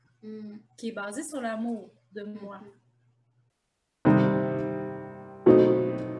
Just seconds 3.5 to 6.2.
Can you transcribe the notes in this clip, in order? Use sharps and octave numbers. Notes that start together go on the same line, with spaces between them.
C3 D#3 G3
B2 F#3 A3 C4 D#4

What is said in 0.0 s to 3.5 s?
mm. qui est basée sur l'amour de moi.